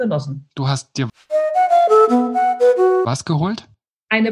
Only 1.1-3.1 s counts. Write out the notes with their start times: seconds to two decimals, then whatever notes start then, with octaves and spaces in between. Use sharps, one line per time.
1.31 D#5
1.54 F#5
1.69 F5
1.89 A4
2.10 B3
2.34 F#5
2.60 B4
2.77 F#4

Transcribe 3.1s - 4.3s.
was geholt? Eine